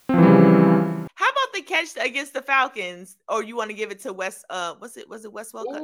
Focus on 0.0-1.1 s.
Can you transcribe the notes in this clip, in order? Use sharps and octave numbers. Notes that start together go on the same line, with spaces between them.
C#3 E3 F3 G3 C4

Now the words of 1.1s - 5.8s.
How about the catch against the Falcons? Or you want to give it to Wes? Uh, was it was it Wes Welker?